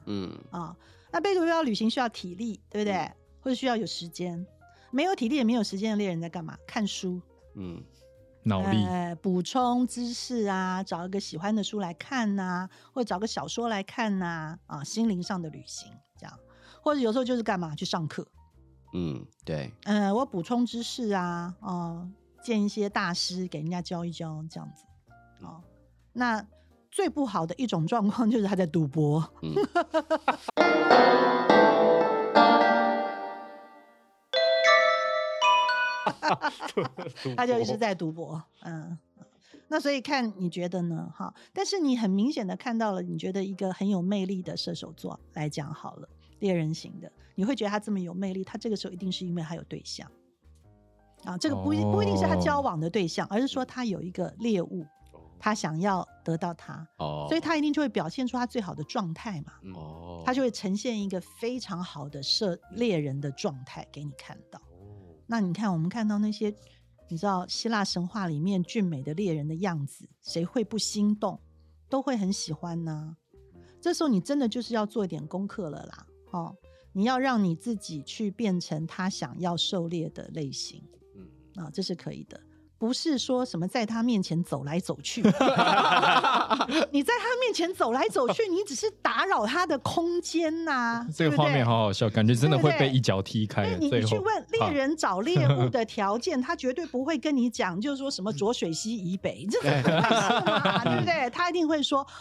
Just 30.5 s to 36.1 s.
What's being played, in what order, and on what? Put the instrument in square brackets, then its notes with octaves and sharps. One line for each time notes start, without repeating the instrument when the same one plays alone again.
[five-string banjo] D#3 F4
F3 B3 C4 F#4 F#5
E3 A3 D4 G4
A4
A#3 D4 G5
G4
[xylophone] C5 E5
D#5 D6 E6 A6 B6 C#7
B5 D6 D#7
F#6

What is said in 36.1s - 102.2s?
他就一直在赌博，嗯。那所以看你觉得呢？哈，但是你很明显的看到了，你觉得一个很有魅力的射手座来讲好了，猎人型的，你会觉得他这么有魅力，他这个时候一定是因为他有对象啊，这个不一不一定是他交往的对象，而是说他有一个猎物，他想要得到他，哦，所以他一定就会表现出他最好的状态嘛，哦，他就会呈现一个非常好的射猎人的状态给你看到。那你看，我们看到那些，你知道希腊神话里面俊美的猎人的样子，谁会不心动？都会很喜欢呢。这时候你真的就是要做一点功课了啦，哦，你要让你自己去变成他想要狩猎的类型，嗯。啊，这是可以的。不是说什么在他面前走来走去，你在他面前走来走去，你只是打扰他的空间呐、 这个画面好好笑，感觉真的会被一脚踢开你你去问猎啊人找猎物的条件，他绝对不会跟你讲，就是说什么浊水溪以北， 这不会是嘛，对不对？他一定会说